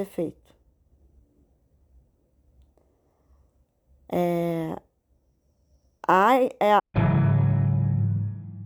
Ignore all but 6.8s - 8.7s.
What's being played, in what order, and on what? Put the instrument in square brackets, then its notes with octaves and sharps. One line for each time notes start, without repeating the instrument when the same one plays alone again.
[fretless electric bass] G#2 C#3 E3 F#3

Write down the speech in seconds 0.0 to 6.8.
feito. É, a, é,